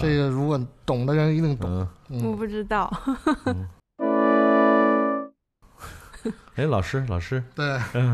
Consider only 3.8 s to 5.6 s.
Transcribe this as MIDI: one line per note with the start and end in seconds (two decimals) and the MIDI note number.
4.01 5.24 57
4.01 5.24 61
4.01 5.24 64
4.01 5.24 71
4.01 5.24 74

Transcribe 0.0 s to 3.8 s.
这个如果懂的人一定懂。嗯，我不知道，